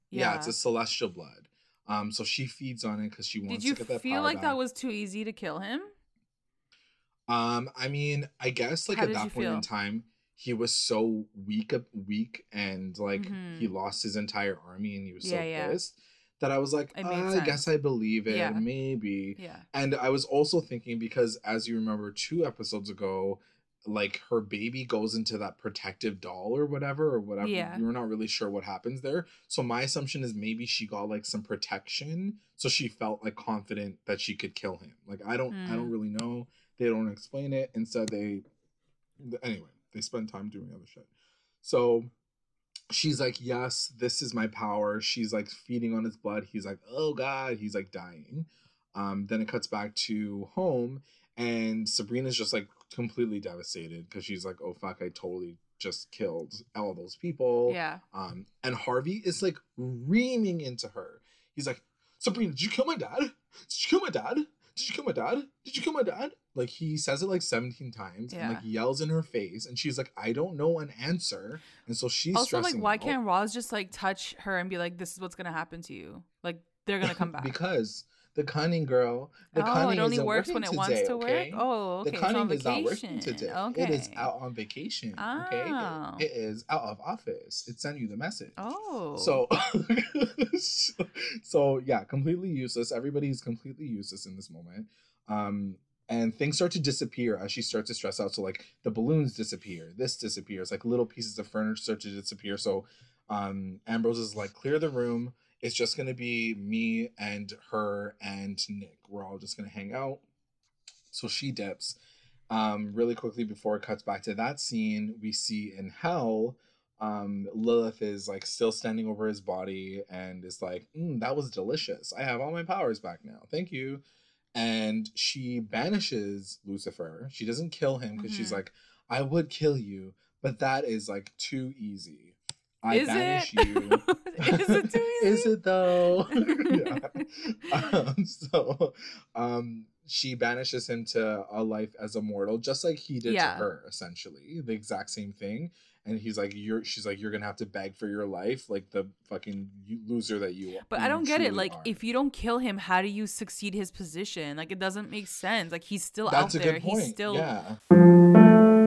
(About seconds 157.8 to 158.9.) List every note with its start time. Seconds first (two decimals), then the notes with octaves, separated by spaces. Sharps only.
157.91 F3
158.35 A3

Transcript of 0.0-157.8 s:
Yeah. yeah, it's a celestial blood. Um, so she feeds on it because she wants Did you to get that feel like back. that was too easy to kill him? Um, I mean, I guess like How at that point feel? in time, he was so weak, weak, and like mm-hmm. he lost his entire army, and he was yeah, so yeah. pissed that I was like, uh, I guess I believe it, yeah. maybe. Yeah. And I was also thinking because, as you remember, two episodes ago, like her baby goes into that protective doll or whatever or whatever yeah. you're not really sure what happens there so my assumption is maybe she got like some protection so she felt like confident that she could kill him like i don't mm. i don't hmm. really know they don't explain it instead they anyway they spend time doing other shit so she's like yes this is my power she's like feeding on his blood he's like oh god he's like dying um then it cuts back to home and sabrina's just like completely devastated because she's like, oh fuck, I totally just killed all those people. Yeah. Um, and Harvey is like reaming into her. He's like, Sabrina, did you kill my dad? Did you kill my dad? Did you kill my dad? Did you kill my dad? Like he says it like 17 times yeah. and like yells in her face and she's like, I don't know an answer. And so she's also like, why out. can't Roz just like touch her and be like, this is what's gonna happen to you? Like they're gonna come back. because the cunning girl. The oh, cunning it only works when it wants to okay? work. Oh, okay. The cunning is not working today. Okay. It is out on vacation. Oh. Okay. It, it is out of office. It sent you the message. Oh. So, so yeah, completely useless. Everybody is completely useless in this moment. Um, and things start to disappear as she starts to stress out. So like the balloons disappear, this disappears, like little pieces of furniture start to disappear. So um, Ambrose is like, clear the room it's just going to be me and her and Nick. We're all just going to hang out. So she dips. Um, really quickly before it cuts back to that scene, we see in hell, um, Lilith is like still standing over his body and is like, mm, that was delicious. I have all my powers back now. Thank you. And she banishes Lucifer. She doesn't kill him because mm-hmm. she's like, I would kill you, but that is like too easy. I is banish it? you. is it too easy? is it though? yeah. Um, so um, she banishes him to a life as a mortal, just like he did yeah. to her, essentially. The exact same thing. And he's like, "You're." She's like, "You're gonna have to beg for your life, like the fucking loser that you." Are. But I don't get it. Like, are. if you don't kill him, how do you succeed his position? Like, it doesn't make sense. Like, he's still That's out there. He's still yeah.